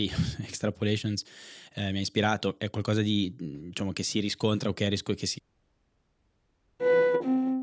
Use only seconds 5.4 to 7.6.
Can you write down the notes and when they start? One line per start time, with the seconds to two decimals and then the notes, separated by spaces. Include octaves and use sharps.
6.82 B4
7.24 C4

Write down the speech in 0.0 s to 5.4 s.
lì, Extrapolations eh, mi ha ispirato, è qualcosa di, diciamo, che si riscontra o che, risco- che, si,